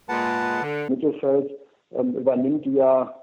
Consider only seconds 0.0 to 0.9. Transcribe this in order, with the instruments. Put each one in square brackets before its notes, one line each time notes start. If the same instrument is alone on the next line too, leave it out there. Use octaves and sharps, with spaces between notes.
[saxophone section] A#2 G#3 [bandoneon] B4 F#5 A5
[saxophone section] D3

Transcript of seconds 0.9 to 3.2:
Mittelfeld ähm, übernimmt, die ja,